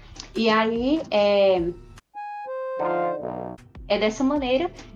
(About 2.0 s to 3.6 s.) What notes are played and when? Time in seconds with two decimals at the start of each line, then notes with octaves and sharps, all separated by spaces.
2.15 G#5
2.47 C5
2.79 D3 F3 D#4 F4
3.20 B1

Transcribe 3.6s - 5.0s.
é dessa maneira